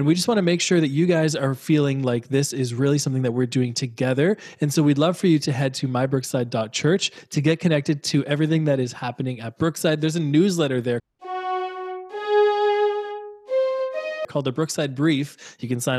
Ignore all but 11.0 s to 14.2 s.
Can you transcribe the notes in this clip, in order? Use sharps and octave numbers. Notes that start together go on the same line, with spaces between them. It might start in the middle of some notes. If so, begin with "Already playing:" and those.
F#4
G#4
C5
D#5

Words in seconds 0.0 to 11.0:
we just want to make sure that you guys are feeling like this is really something that we're doing together. And so we'd love for you to head to mybrookside.church to get connected to everything that is happening at Brookside. There's a newsletter there